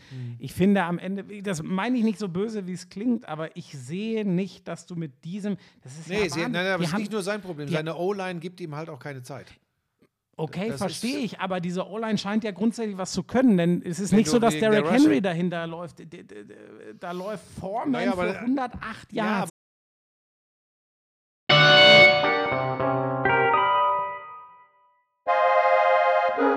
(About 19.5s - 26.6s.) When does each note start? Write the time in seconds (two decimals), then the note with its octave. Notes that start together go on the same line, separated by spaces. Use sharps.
21.51 F#4 D5 F#5
22.23 D4 G4 A#4
22.52 C3
22.80 C3 C#4
23.25 G4 A#4
23.54 D5 B5 D#6
25.28 C5 D#5 F5 G#5 C6
26.37 C4 C#4 G#4 A#4 B4